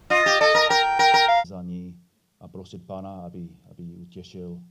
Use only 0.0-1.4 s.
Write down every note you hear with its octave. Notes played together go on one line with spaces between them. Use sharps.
F4 D#5
G4
A4 D#5
A#4
A#4 G5
A#4 G5
A#4
F5